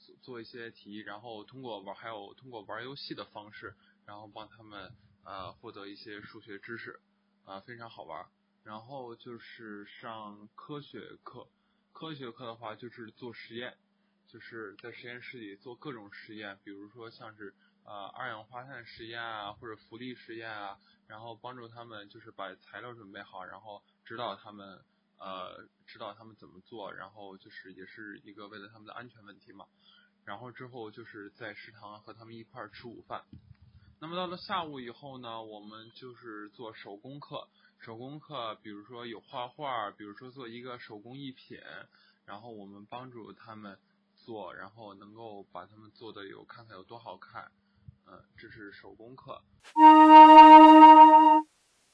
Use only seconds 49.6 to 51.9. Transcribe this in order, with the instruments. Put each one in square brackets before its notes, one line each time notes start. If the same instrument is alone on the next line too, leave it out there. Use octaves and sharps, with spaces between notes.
[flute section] D#4 A#5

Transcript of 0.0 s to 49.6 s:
做一些题，然后通过玩，还有通过玩游戏的方式，然后帮他们呃获得一些数学知识，啊，非常好玩。然后就是上科学课，科学课的话就是做实验，就是在实验室里做各种实验，比如说像是呃二氧化碳实验啊，或者浮力实验啊，然后帮助他们就是把材料准备好，然后指导他们呃指导他们怎么做，然后就是也是一个为了他们的安全问题嘛。然后之后就是在食堂和他们一块儿吃午饭。那么到了下午以后呢，我们就是做手工课。手工课，比如说有画画，比如说做一个手工艺品，然后我们帮助他们做，然后能够把他们做的有看看有多好看。嗯，这是手工课。